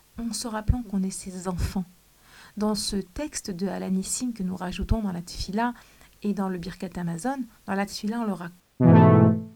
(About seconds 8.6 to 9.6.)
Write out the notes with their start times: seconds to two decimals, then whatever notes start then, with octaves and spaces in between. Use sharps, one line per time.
8.80 B2
8.84 E3
8.88 G#2
8.92 A3